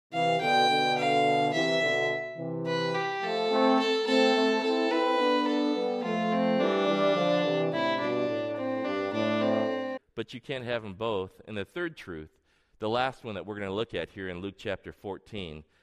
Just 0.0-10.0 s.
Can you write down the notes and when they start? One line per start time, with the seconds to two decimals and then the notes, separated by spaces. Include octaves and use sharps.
0.13 C3 E3 F5
0.41 B2 D3 G5
0.69 B2 D3
0.98 F5
1.54 C3 E3 E5
1.82 B2 D3
2.38 C3 E3
2.67 B4
2.94 G4
3.22 F3 A3 A4
3.51 A3 C4
3.79 A4
4.07 A3 C4 A4
4.35 A3 C4
4.63 C4 E4 A4
4.91 C4 E4 B4
5.19 B3 D4
5.47 A4
5.75 G3 B3
6.03 F3 A3 F4
6.32 C4
6.60 E3 G3 D4
6.88 E3 G3
7.16 D3 F3
7.44 C3 E3
7.72 A2 C3 E4
8.00 G2 B2 D4
8.29 A2
8.56 C4
8.84 G2 D4
9.13 A2 D4
9.41 C4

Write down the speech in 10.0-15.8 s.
but you can't have them both. And the third truth, the last one that we're going to look at here in Luke chapter 14,